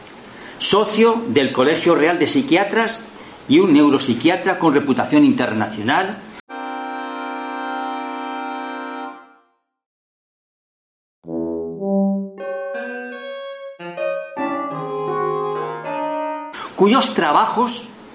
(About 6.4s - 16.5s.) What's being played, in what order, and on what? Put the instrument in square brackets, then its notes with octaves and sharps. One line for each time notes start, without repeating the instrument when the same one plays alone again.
[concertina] C4 D4 F4 A#4 C5 G5
[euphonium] E2
G3
[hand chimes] G4 C#5
[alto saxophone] B3 [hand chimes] G6
[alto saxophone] C#5
F3
[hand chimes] C#5 [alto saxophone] D#5
[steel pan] C#4 A5 [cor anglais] D4 [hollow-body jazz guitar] E4 G4
[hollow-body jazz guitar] D#3 [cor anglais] C4 [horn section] G#4
[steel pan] F#4
[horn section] A#2
[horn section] D4 [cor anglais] D#4 [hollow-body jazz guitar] C#5 D#5 A5